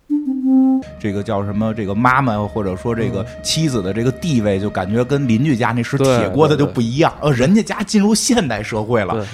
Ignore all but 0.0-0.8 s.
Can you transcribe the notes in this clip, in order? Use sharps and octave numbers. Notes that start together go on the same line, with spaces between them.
D4
C4
C4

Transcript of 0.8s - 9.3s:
这个叫什么？这个妈妈或者说这个妻子的这个地位，就感觉跟邻居家那是铁锅的就不一样。呃，人家家进入现代社会了。